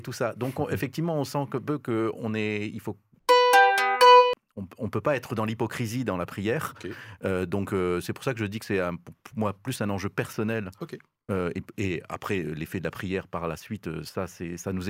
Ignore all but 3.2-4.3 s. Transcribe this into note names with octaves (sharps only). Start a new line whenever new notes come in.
B4
G4
B3
B4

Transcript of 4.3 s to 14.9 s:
on ne peut pas être dans l'hypocrisie dans la prière. Euh, donc euh, c'est pour ça que je dis que c'est pour moi plus un enjeu personnel. Euh, et, et après l'effet de la prière par la suite, ça c'est ça nous